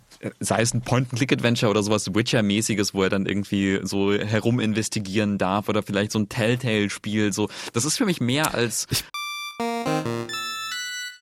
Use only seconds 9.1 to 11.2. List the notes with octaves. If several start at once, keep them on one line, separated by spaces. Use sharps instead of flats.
D6
A#3
D#3 C4
A#2
E6 A6
F#6 B6